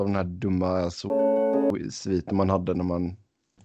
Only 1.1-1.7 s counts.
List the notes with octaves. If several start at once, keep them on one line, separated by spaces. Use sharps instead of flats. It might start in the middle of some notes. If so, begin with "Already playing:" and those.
Already playing: C#3 A3
F#5
F#5
C#3 D#5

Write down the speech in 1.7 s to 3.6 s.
sviten man hade när man